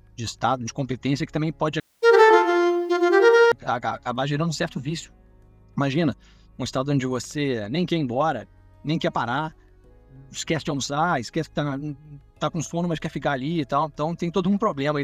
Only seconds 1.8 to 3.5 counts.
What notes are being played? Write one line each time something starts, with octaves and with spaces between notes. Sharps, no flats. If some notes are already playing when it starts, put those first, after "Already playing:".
A#4
G4
A4
F4
F4
F4
F4
G4
A#4
A#4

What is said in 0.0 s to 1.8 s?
de, estado, de competência, que também pode